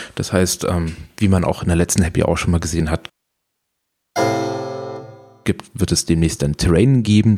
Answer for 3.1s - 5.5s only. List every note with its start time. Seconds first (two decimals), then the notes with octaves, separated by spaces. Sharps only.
4.16 A2 C3 E4 F5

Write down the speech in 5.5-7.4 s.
gibt, wird es demnächst ein Terrain geben.